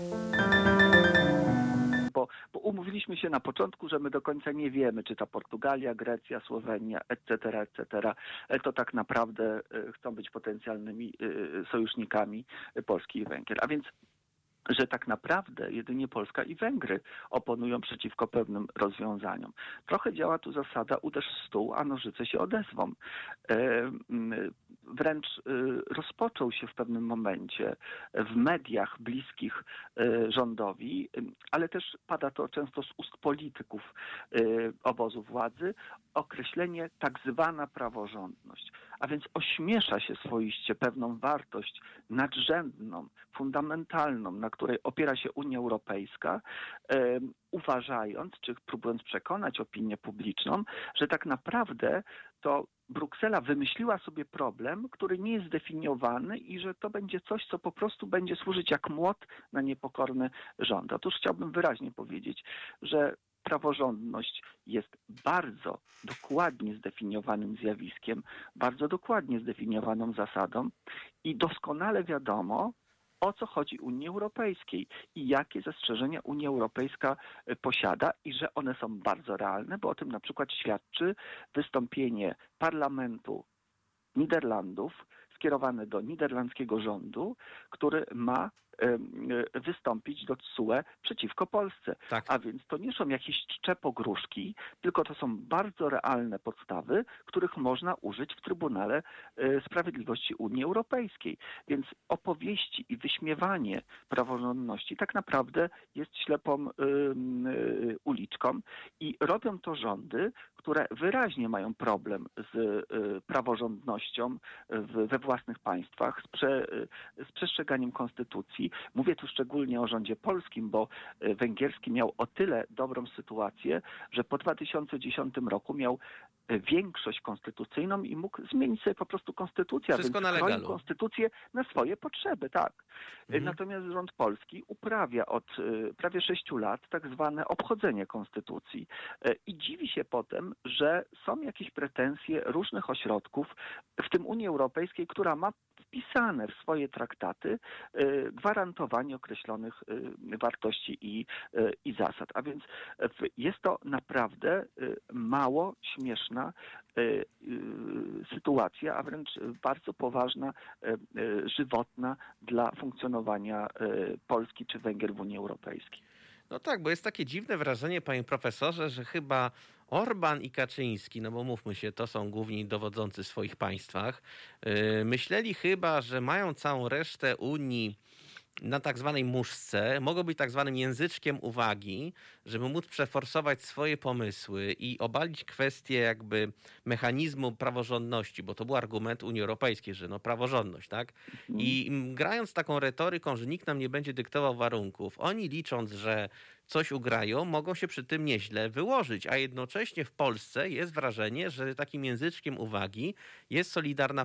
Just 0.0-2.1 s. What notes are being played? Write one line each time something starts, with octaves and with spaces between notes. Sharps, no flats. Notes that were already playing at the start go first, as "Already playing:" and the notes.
Already playing: F3
A3
A6
G3 G6
A6
G3 G6
A6
F3 A6
G6
A6
D3
B2
B2
A6